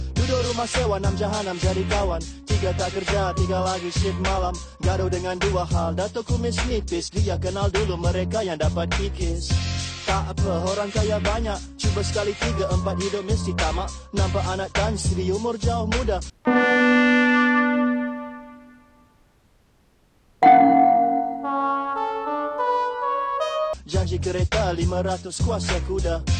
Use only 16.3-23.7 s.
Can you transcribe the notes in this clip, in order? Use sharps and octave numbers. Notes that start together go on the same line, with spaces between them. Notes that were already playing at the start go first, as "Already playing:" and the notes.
B3 D4
A#3 C#4 F#5
C#4
A4
D4
B4
C#5
D#5